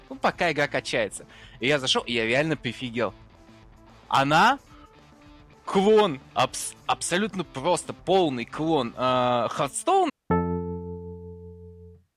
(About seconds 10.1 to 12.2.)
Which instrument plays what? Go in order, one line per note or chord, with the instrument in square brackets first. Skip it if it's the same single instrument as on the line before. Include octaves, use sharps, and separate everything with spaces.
[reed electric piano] F2 A4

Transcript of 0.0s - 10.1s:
Ну, пока игра качается. И я зашел, и я реально прифигел. Она клон, абс- абсолютно просто полный клон э,